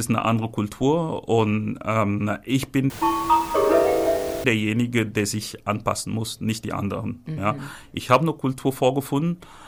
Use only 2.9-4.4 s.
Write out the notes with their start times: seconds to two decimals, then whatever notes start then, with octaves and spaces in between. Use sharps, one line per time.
3.02 E4 A5 C#6
3.30 A#5 D#6
3.54 G4 G#4 A#4 C#5 D#5
3.69 D4 E4 A4 B4 D#5 E5
3.84 F5 G5
4.06 D4 E5